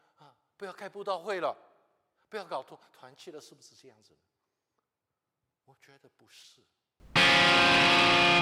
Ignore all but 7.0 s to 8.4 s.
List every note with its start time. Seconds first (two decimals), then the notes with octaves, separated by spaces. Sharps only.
7.16 F3 C#4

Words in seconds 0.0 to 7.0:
啊，不要开布道会了，不要搞团团契了？是不是这样子？我觉得不是，